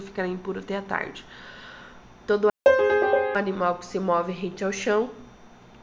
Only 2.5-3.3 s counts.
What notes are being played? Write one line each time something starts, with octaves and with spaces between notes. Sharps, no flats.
C5
G#4
G#4
G4
C5